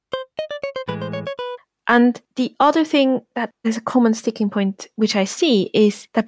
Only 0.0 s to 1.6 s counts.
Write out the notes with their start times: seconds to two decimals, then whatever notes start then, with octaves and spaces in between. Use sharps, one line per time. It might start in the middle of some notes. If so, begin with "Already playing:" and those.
0.13 C5
0.39 D#5
0.51 D5
0.64 C#5
0.76 C5
0.88 A2 E3 G#3 B4
1.02 C5
1.13 C#5
1.27 C#5
1.39 B4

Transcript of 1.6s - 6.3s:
And the other thing that is a common sticking point, which I see, is that